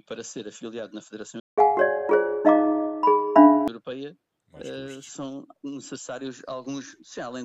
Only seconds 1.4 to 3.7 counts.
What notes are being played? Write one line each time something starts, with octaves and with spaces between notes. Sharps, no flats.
G#4 F5 F#5 G#5
F#4 C#5 D5
F4 G#4 C5
D#4 D#5 F5 A#5 D6
G#4 B5
C#4 D4 E5 F5 B5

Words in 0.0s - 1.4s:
para ser afiliado na Federação